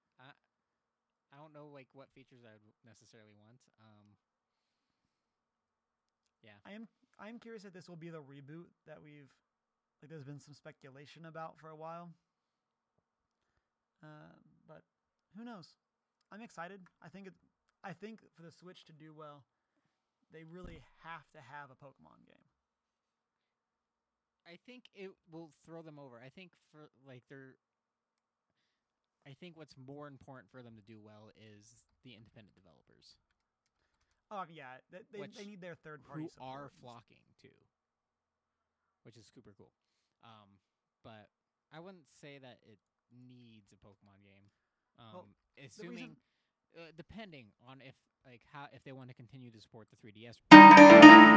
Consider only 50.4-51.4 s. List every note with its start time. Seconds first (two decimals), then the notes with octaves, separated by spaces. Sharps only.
50.51 G3 D#4
50.71 G3
50.77 D4
50.90 A2
51.02 D#4
51.09 A2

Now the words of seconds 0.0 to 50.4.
I I don't know like what features I would necessarily want. Um Yeah. I am I am curious if this will be the reboot that we've like there's been some speculation about for a while. Um, but who knows? I'm excited. I think it I think for the Switch to do well, they really have to have a Pokemon game. I think it will throw them over. I think for like they're I think what's more important for them to do well is the independent developers Oh yeah, they they, they need their third party who are flocking too, which is super cool. Um, but I wouldn't say that it needs a Pokemon game. Um, Well, assuming, reason- uh, depending on if like how if they want to continue to support the 3DS